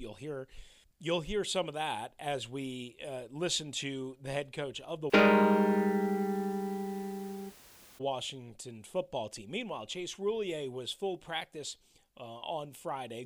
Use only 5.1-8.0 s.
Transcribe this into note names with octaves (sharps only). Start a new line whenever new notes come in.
G3 G#3 D#4 A#4